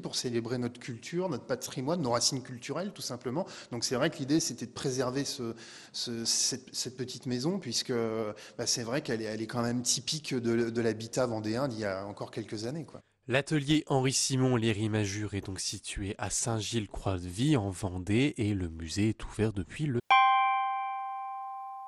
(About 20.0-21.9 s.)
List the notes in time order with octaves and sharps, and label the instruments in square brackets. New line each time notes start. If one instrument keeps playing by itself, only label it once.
[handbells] G5 C6